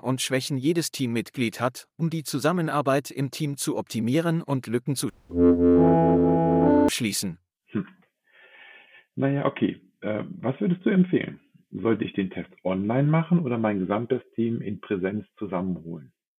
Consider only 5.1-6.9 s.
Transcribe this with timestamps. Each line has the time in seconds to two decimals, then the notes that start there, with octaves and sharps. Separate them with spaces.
5.32 F2
5.54 F2
5.75 E3
5.97 F2
6.18 E3
6.39 F2
6.61 D4